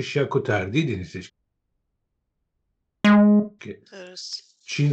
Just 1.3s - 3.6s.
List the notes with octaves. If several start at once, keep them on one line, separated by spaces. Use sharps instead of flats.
G#3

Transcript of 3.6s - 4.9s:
که. چین